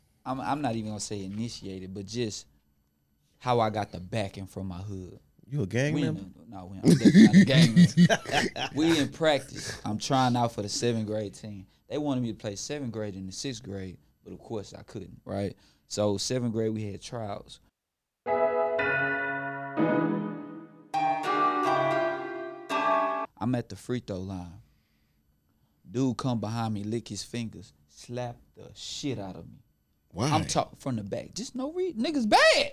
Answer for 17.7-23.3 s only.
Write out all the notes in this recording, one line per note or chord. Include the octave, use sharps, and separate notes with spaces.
B3 G#4 E5
C#3 F6 F#6 A6 B6 D#7
E3 G#3 B3 D4 D#4
D#3 G5
G3 A#3 D4 F#4 G#4
G#2 C#3 E4 G5
F4 G4
G3 A3 C#4 G4 G#5 A5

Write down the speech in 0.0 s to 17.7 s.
I'm I'm not even gonna say initiated, but just how I got the backing from my hood. You a gang We member? in, no, we I'm definitely not a gang member. We in practice. I'm trying out for the seventh grade team. They wanted me to play seventh grade and the sixth grade, but of course I couldn't. Right. So seventh grade we had trials.